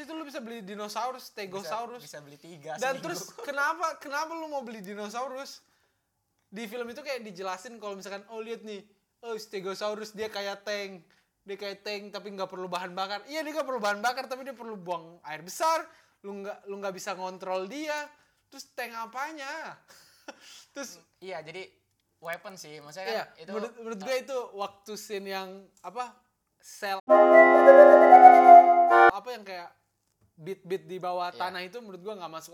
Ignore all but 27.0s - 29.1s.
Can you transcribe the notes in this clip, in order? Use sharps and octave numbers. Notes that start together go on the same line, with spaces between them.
C4 F4 G#4 D#5
E5
D5
C#5
D5
D#5
E5
F#5
F#5
F5
F5
F4 A#4 D5 F#5 G5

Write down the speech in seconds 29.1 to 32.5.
apa yang kayak bit-bit di bawah Iya. tanah itu menurut gue nggak masuk